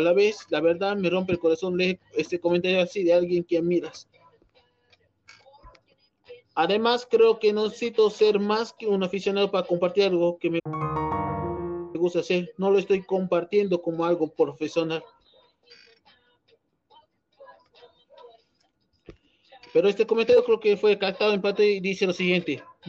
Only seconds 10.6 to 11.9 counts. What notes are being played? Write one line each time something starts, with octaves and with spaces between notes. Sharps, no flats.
D#3
C#6
D#2 C6 D#6
D#3 A#5 C#6
G2 A#5 C#6
D#2
F3
F3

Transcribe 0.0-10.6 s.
la vez, la verdad, me rompe el corazón leer este comentario así de alguien que admiras. Además, creo que no necesito ser más que un aficionado para compartir algo que me